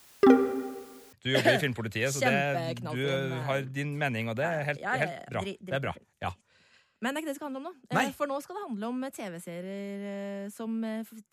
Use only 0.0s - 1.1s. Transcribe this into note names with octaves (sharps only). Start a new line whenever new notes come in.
C4 G4 A#4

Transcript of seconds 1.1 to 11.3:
Du jobber i Filmpolitiet, så det, du har din mening, og det er helt, helt bra. Det er bra. Ja. Men det er ikke det det skal handle om nå. Nei. Eh, For nå skal det handle om TV-serier eh, som eh,